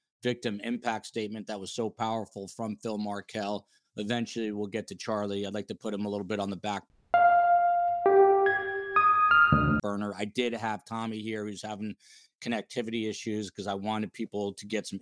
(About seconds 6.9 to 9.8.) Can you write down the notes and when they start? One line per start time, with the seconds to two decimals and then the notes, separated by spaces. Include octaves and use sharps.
7.14 F5
8.06 G4
8.46 G#6
8.96 D#6
9.31 F6
9.52 D2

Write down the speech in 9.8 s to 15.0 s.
burner. I did have Tommy here who's having connectivity issues because I wanted people to get some